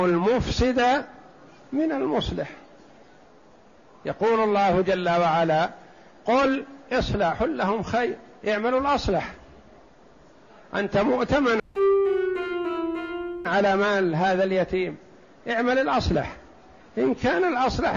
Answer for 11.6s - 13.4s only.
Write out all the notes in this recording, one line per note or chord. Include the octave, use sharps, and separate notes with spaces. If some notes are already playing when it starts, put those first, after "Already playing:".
G4
F#4
F4
E4
F4